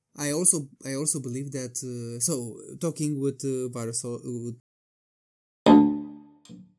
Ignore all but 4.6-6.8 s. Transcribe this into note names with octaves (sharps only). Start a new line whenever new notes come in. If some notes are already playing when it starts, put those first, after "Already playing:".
D2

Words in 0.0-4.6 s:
I also I also believe that uh, so talking with uh, virus with